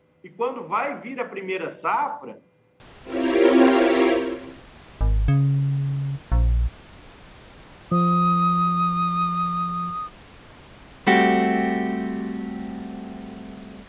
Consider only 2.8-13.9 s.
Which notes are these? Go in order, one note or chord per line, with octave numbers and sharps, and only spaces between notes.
C4 E4 F4 G4 A#4 C#5
G#1
C#3
A#1
F3 D#6
G3 A3 C4 F#4 G4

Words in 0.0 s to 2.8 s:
E quando vai vir a primeira safra,